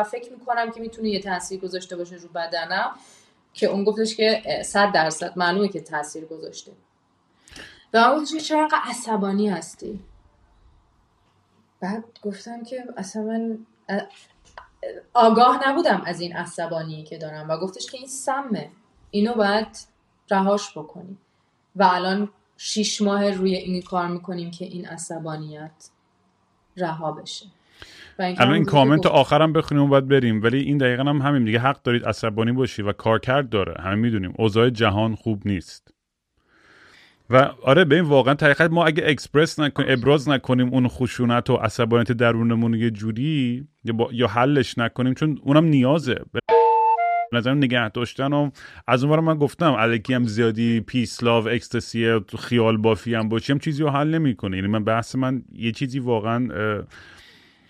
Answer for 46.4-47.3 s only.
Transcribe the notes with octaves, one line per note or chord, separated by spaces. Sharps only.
A#4 E5 A5
F5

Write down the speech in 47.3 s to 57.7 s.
نظرم نگه داشتن و از اون من گفتم الکی هم زیادی peace love ecstasy خیال بافی هم باشیم چیزی رو حل نمی‌کنه یعنی من بحث من یه چیزی واقعا